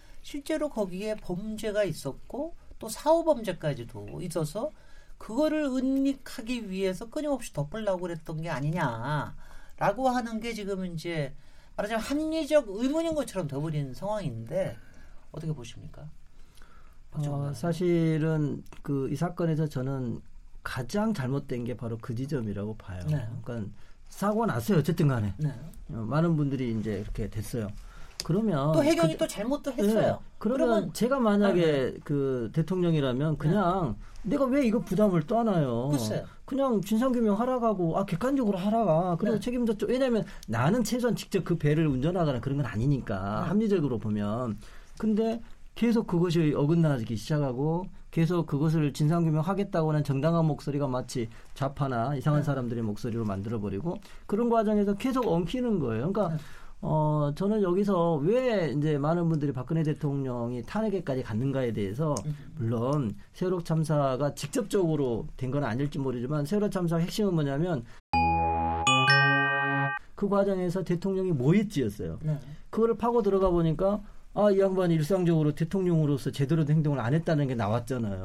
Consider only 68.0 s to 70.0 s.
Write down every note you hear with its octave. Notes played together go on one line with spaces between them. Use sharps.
E2 G#5
C3 D6 D#7 F#7
C#3 G6 A#6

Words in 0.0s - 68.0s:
실제로 거기에 범죄가 있었고 또 사후 범죄까지도 있어서 그거를 은닉하기 위해서 끊임없이 덮으려고 그랬던 게 아니냐라고 하는 게 지금 이제 말하자면 합리적 의문인 것처럼 돼버린 상황인데 어떻게 보십니까? 어, 사실은 그 이 사건에서 저는 가장 잘못된 게 바로 그 지점이라고 봐요. 네. 그러니까 사고 났어요. 어쨌든 간에 네. 어, 많은 분들이 이제 이렇게 됐어요. 그러면 또 해경이 그- 또 잘못도 네. 했어요. 그러면, 그러면 제가 만약에 그 대통령이라면 그냥 내가 왜 이거 부담을 떠나요? 글쎄요. 그냥 진상규명 하라가고 아 객관적으로 하라가 그리고 네. 책임졌죠. 왜냐하면 나는 최소한 직접 그 배를 운전하거나 그런 건 아니니까 네. 합리적으로 보면 근데 계속 그것이 어긋나기 시작하고 계속 그것을 진상규명하겠다고 하는 정당한 목소리가 마치 좌파나 이상한 사람들의 목소리로 만들어버리고 그런 과정에서 계속 엉키는 거예요. 그러니까 어, 저는 여기서 왜 이제 많은 분들이 박근혜 대통령이 탄핵에까지 갔는가에 대해서 물론 세월호 참사가 직접적으로 된 건 아닐지 모르지만 세월호 참사 핵심은 뭐냐면